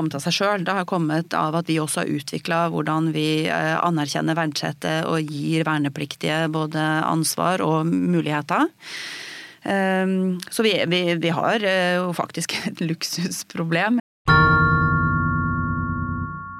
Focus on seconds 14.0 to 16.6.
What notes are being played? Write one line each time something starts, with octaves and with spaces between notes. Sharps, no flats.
F#1 B1 E2 D#3 A#4 C#6 F6 A6